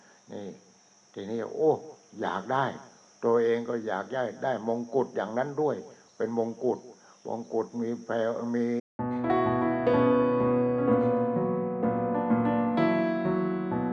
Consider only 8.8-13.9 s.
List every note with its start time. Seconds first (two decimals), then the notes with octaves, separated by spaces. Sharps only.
8.99 B2
9.24 E4
9.30 F#4
9.46 B2
9.61 E4
9.87 B3
9.93 B2 C#4
10.40 B2
10.78 C#4
10.87 A#2 B3
11.36 F#3
11.83 A#2 B3
12.14 D4
12.30 A#2
12.45 D4
12.77 F#3 E4
13.25 F#3
13.71 B2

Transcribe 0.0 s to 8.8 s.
นี่ทีนี้โอ้อยากได้ตัวเองก็อยากได้ได้มงกุฎอย่างนั้นด้วยเป็นมงกุฎมงกุฎมีแพรมี